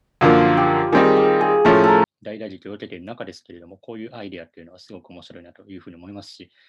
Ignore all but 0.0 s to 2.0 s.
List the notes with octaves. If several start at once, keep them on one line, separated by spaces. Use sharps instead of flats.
F#2 D3 F3 A#3 F4
G4
D#3 G3 C4 D#4 G#4
G4
G#4
A2 F3 A3 C#4 A4
A4 A#4